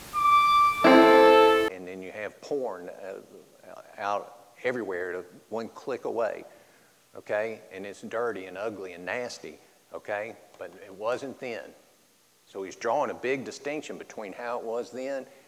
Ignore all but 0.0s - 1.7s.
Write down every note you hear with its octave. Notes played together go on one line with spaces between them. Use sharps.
D6
C4 E4 A4